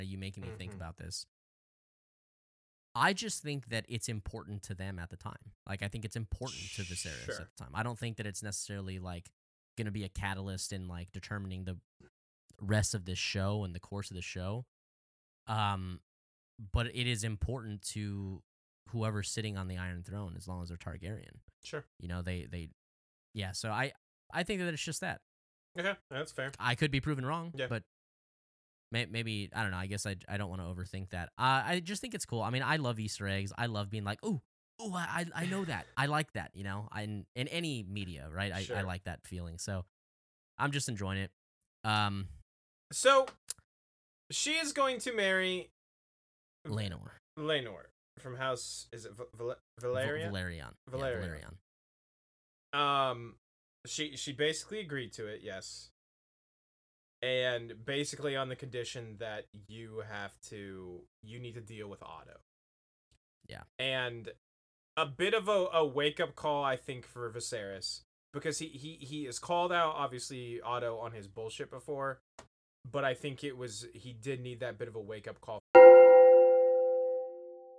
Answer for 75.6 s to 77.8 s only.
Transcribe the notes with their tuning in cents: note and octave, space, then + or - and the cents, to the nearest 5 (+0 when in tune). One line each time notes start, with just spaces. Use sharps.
F4 +10 C5 -40 G5 +0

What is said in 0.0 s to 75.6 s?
of you making me think Mhm. about this. I just think that it's important to them at the time. Like I think it's important to Viserys Sure. at the time. I don't think that it's necessarily like going to be a catalyst in like determining the rest of this show and the course of the show. Um but it is important to whoever's sitting on the Iron Throne as long as they're Targaryen. Sure. You know they they yeah so i i think that it's just that. Okay that's fair. I could be proven wrong Yeah. but may, maybe i don't know i guess i, I don't want to overthink that. Uh, i just think it's cool. I mean i love easter eggs. I love being like oh oh I, I know that. I like that you know? I, in, in any media right? I, I like that feeling so i'm just enjoying it. Um so she is going to marry Laenor Laenor from House is it Val- Va- Valeria Velaryon. Yeah, Velaryon. Velaryon. Um she she basically agreed to it yes. And basically on the condition that you have to you need to deal with Otto. Yeah. and a bit of a, a wake up call I think for Viserys because he he he is called out obviously Otto on his bullshit before but I think it was he did need that bit of a wake up call